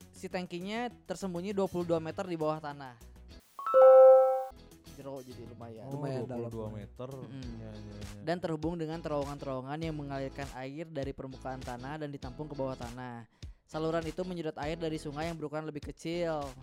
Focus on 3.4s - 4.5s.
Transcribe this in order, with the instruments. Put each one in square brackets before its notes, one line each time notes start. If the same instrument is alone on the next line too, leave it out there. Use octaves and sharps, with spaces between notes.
[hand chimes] C#6
E6
C5
G5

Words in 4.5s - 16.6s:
jero jadi lumayan Oh, Lumayan 22 meter. Mm. Ya, ya, ya. dan terhubung dengan terowongan-terowongan yang mengalirkan air dari permukaan tanah dan ditampung ke bawah tanah. Saluran itu menyedot air dari sungai yang berukuran lebih kecil